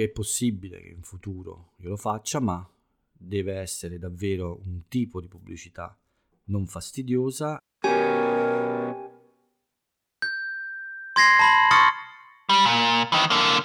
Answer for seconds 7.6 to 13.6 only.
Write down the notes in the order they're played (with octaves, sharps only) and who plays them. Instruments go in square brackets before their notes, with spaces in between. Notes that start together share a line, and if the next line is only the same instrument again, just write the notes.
[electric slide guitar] B2 C#4 [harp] G4 [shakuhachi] A#4 [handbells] G#5
[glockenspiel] G6
C6 G#6 A#6 C7
A5 B5 F#7
C6 C#6 D#6 F6 A6 C#7
[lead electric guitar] G3
A#2
D#3 E3
D3 A#3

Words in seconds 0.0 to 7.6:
è possibile che in futuro io lo faccia, ma deve essere davvero un tipo di pubblicità non fastidiosa